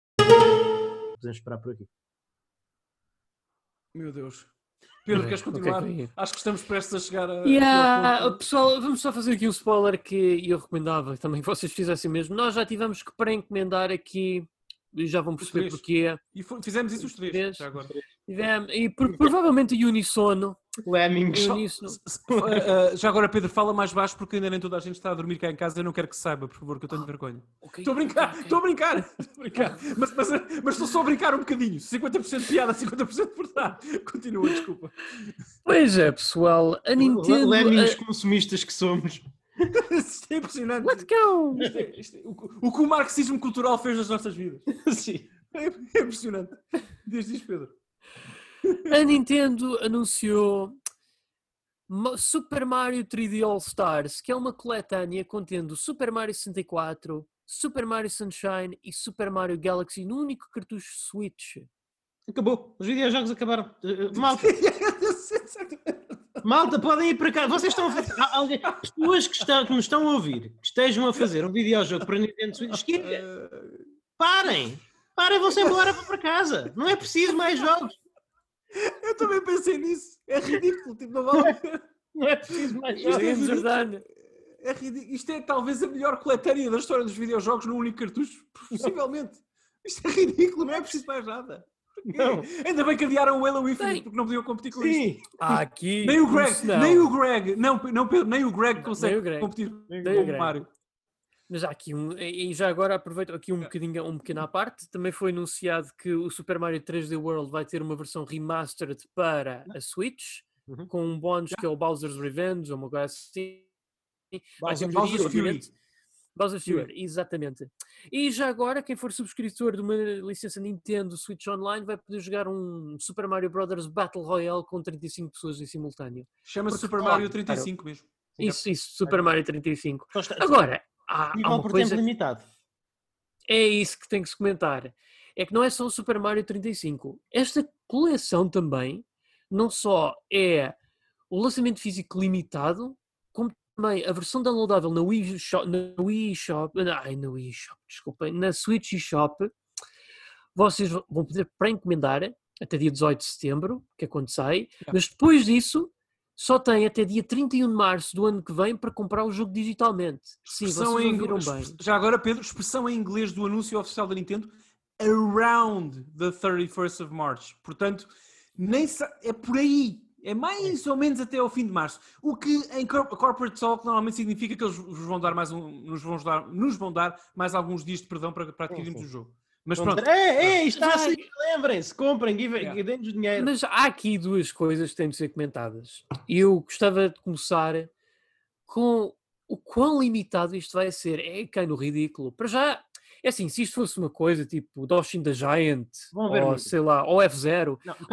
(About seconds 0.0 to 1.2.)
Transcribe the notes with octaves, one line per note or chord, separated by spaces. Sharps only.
G#4
A#4
A4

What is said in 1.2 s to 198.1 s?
Podemos esperar por aqui. Meu Deus. Pedro, é, queres continuar? Okay, Acho que estamos prestes a chegar a. Yeah, pessoal, vamos só fazer aqui um spoiler que eu recomendava também que vocês fizessem mesmo. Nós já tivemos que pré-encomendar aqui, e já vão perceber porquê. E fizemos isso os três, já agora. E por, provavelmente uníssono. Lemmings. Uh, já agora, Pedro, fala mais baixo porque ainda nem toda a gente está a dormir cá em casa. Eu não quero que se saiba, por favor, que eu tenho vergonha. Estou a brincar, estou a brincar. Estou a brincar. Mas, mas, mas estou só a brincar um bocadinho. 50% piada, 50% verdade. Continua, desculpa. Pois é, pessoal. A Nintendo. Lemmings consumistas que somos. Isto é impressionante. Let's go! Isto é, isto é, o, o, que o marxismo cultural fez nas nossas vidas. Sim. É, é impressionante. Diz, diz, Pedro. A Nintendo anunciou Super Mario 3D All Stars, que é uma coletânea contendo Super Mario 64, Super Mario Sunshine e Super Mario Galaxy no único cartucho Switch. Acabou. Os videojogos acabaram. Uh, malta. Malta, podem ir para cá. Vocês estão a fazer. Alguém... Pessoas que, estão, que nos estão a ouvir, que estejam a fazer um videojogo para Nintendo Switch, parem! Parem, vão-se embora para casa. Não é preciso mais jogos. Eu também pensei nisso. É ridículo. Tipo, não, vale... não é preciso mais. É, ridículo. é ridículo. Isto é talvez a melhor coletânea da história dos videojogos no único cartucho. Possivelmente. Isto é ridículo. Não é preciso mais nada. Não. Ainda bem que adiaram o Halo Infinite porque não podiam competir com Sim. isto. Aqui. Nem o Greg, nem o Greg, não, não, nem o Greg consegue competir nem com o Mario. Mas há aqui um, e já agora aproveito aqui um bocadinho, um pequeno à parte, também foi anunciado que o Super Mario 3D World vai ter uma versão remastered para a Switch, Uhum. com um bónus que é o Bowser's Revenge, ou uma coisa assim. Vai ser Alguma Bowser's Fury. Bowser's Fury, exatamente. E já agora, quem for subscritor de uma licença Nintendo Switch Online vai poder jogar um Super Mario Bros. Battle Royale com 35 pessoas em simultâneo. Chama-se Super Mario 35 mesmo. Isso, isso, Super Mario 35. Só está- Agora, há, há disponível uma por coisa tempo limitado. é isso que tem que se comentar. É que não é só o Super Mario 35. Esta coleção também não só é o lançamento físico limitado, como também a versão downloadável na Wii Shop, na Wii Shop, ai, na Wii Shop, desculpem, na Switch Shop, vocês vão poder pré-encomendar até dia 18 de setembro, que é quando sai, mas depois disso só tem até dia 31 de março do ano que vem para comprar o jogo digitalmente. Sim, vocês Expressão em ouviram inglês- bem. Já agora, Pedro, expressão em inglês do anúncio oficial da Nintendo around the 31st of March. Portanto, nem sa- é por aí. É mais ou menos até ao fim de março. O que em cor- corporate talk normalmente significa que eles vão dar mais um, nos, vão dar, nos vão dar mais alguns dias de perdão para, para adquirirmos sim. o jogo. Mas pronto, É, é, isto está Já- assim, lembrem-se, comprem, Yeah. deem-nos dinheiro. Mas há aqui duas coisas que têm de ser comentadas. Eu gostava de começar com o quão limitado isto vai ser. É cai no ridículo. Para já, é assim, se isto fosse uma coisa tipo Doshin the Giant, ou muitas. sei lá, ou F0, Não,